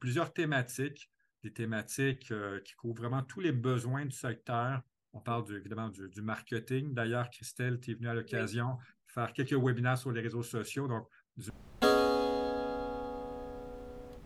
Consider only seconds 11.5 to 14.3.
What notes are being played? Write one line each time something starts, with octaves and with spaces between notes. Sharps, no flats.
B3 C#4 G#4 D#5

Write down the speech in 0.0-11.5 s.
plusieurs thématiques, des thématiques euh, qui couvrent vraiment tous les besoins du secteur. On parle évidemment du, marketing. D'ailleurs, Christelle, tu es venue à l'occasion faire quelques webinaires sur les réseaux sociaux. Donc, du